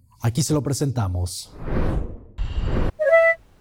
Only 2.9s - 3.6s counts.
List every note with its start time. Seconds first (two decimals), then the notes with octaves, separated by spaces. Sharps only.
2.99 D#5
3.05 C#5
3.10 E5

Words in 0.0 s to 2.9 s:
Aquí se lo presentamos.